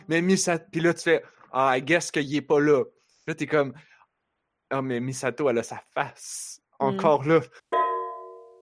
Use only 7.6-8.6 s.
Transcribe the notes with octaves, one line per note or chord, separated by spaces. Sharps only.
F#4 A#4 D5 E5 F5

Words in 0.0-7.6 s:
Mais Misato, puis là, tu fais, ah, I guess qu'il est pas là. Là, t'es comme, ah, mais Misato, elle a sa face encore là,